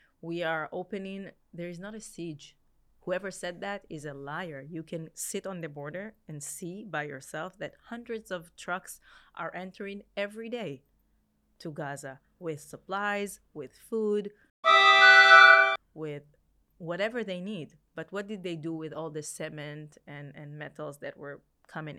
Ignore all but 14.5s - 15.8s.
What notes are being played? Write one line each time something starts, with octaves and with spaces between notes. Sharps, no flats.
G4 E5 D6 D#6
F#6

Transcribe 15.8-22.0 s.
with whatever they need. But what did they do with all the cement and, and metals that were coming